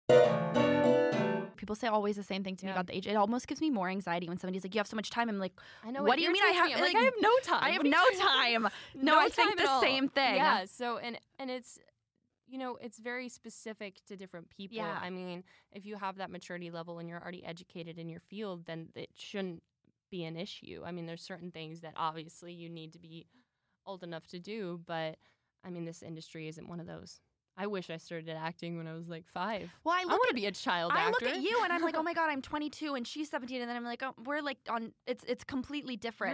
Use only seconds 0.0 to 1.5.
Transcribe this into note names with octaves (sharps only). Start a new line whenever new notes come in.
F4 A#4 B4 D5 D#5 F5
D2 E3 F3 A3
E2 B2 B3 D4 C#5 A5
B3 E4
E3 F#3 G3 A3